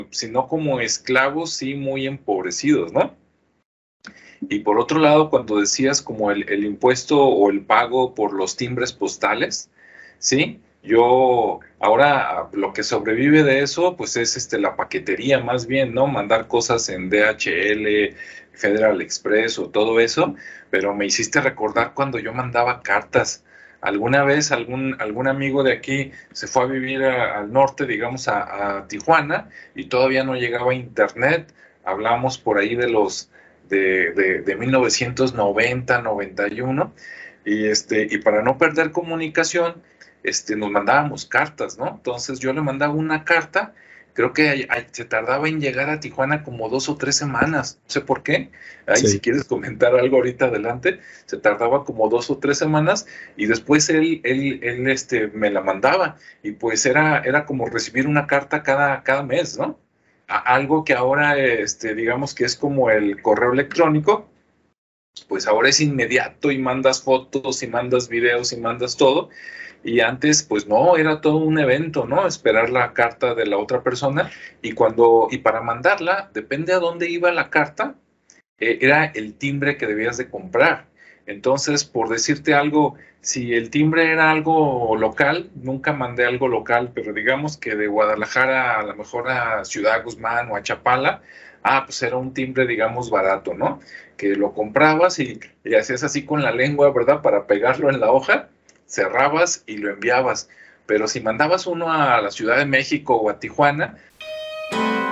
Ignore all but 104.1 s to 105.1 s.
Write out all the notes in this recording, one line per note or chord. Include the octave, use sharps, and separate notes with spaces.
D#5
G3 A3 C4 F#4 B4 D#5 G#5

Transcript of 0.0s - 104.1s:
si no como esclavos, sí muy empobrecidos, ¿no? Y por otro lado, cuando decías como el, impuesto o el pago por los timbres postales, ¿sí? Yo ahora lo que sobrevive de eso, pues es este, la paquetería más bien, ¿no? Mandar cosas en DHL, Federal Express o todo eso, pero me hiciste recordar cuando yo mandaba cartas. Alguna vez algún, algún amigo de aquí se fue a vivir al norte, digamos, a, Tijuana, y todavía no llegaba internet. Hablamos por ahí de los de, de, 1990, 91, y, este, y para no perder comunicación, este, nos mandábamos cartas, ¿no? Entonces yo le mandaba una carta, creo que se tardaba en llegar a Tijuana como dos o tres semanas, no sé por qué, ahí si quieres comentar algo ahorita adelante, se tardaba como dos o tres semanas y después él, él, él este, me la mandaba y pues era, era como recibir una carta cada, cada mes, ¿no? algo que ahora, este, digamos que es como el correo electrónico, pues ahora es inmediato y mandas fotos y mandas videos y mandas todo. Y antes, pues no, era todo un evento, ¿no? Esperar la carta de la otra persona y cuando, y para mandarla, depende a dónde iba la carta, eh, era el timbre que debías de comprar. Entonces, por decirte algo, si el timbre era algo local, nunca mandé algo local, pero digamos que de Guadalajara a lo mejor a Ciudad Guzmán o a Chapala, ah, pues era un timbre, digamos, barato, ¿no? Que lo comprabas y, hacías así con la lengua, ¿verdad? Para pegarlo en la hoja, cerrabas y lo enviabas. Pero si mandabas uno a la Ciudad de México o a Tijuana,